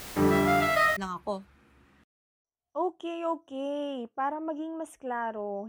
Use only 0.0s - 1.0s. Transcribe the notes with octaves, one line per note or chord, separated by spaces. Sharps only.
F2 D3 G3
E5
F5
E5
D#5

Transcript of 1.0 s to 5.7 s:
lang ako. Okay, okay. Para maging mas klaro,